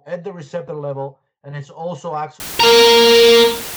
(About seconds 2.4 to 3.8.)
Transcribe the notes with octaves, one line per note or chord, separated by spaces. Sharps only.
A#3 A#4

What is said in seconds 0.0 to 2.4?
at the receptor level, and it also acts